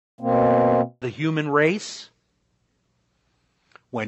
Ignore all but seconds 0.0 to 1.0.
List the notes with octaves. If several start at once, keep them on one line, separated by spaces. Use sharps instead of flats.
B2 A#3 C4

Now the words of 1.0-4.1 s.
the human race, when